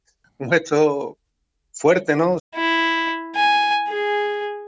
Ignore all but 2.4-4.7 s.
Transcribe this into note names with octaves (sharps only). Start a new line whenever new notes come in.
E4
G#5
G#4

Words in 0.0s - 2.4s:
un gesto fuerte, ¿no?